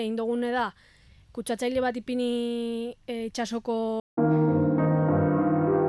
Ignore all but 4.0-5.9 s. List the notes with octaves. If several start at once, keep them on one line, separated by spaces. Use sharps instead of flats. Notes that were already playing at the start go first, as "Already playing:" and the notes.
D#3 A#3
G2 C4
D#3 D#4
G2 F4
D#3 F4
G4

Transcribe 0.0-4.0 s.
indogune da, kutsatzaile bat ipini e, itxasoko